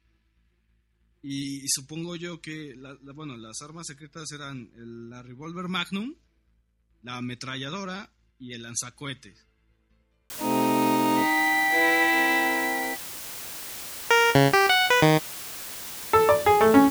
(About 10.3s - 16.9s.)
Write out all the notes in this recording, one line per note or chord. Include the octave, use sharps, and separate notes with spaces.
C3 A3 C4 D#4
G5 B6
E4 B4 E5
C4 A#4
A#4
C#3
G4
F#5
B4
D#3
A4
D5
G#4
A3
C#4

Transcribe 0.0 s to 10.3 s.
Y, y supongo yo que, la- la- bueno, las armas secretas eran el- la Revolver Magnum, la ametralladora y el lanzacohetes.